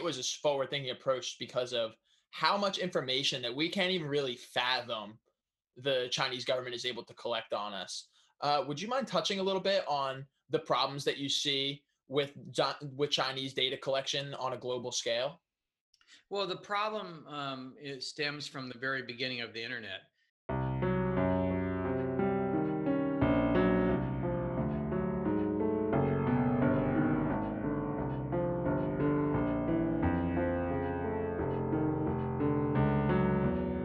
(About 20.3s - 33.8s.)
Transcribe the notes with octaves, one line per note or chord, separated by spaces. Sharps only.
C2
F#3
F#2
F#3
C3
G3
D#3
C#4
A#1
F#3
C2
F3
D2
F#3
G#2
A3
F#1
B2
G1
D#3
G#1
D3
C2
F3
G1
D3
A#1
E3
F2
F3
C#3
A3
F1
D#3
F1
D3
C#2
F#3
E2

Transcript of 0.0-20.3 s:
was a forward thinking approach because of how much information that we can't even really fathom the Chinese government is able to collect on us. Uh, would you mind touching a little bit on the problems that you see with with Chinese data collection on a global scale? Well, the problem um, stems from the very beginning of the internet